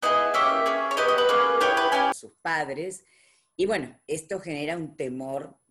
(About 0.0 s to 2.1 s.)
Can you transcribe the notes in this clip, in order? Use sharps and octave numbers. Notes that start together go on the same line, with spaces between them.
B3 E4 G#4 D#5
A#3 C#4 G4 E5
C#4 G#4
C#5
B3 G4 D#5
D#5
B4
A#3 C#4 G#4
B3 E4 G4 C#5
B4
C#4 G4 G#5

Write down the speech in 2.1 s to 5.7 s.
sus padres, y bueno, esto genera un temor,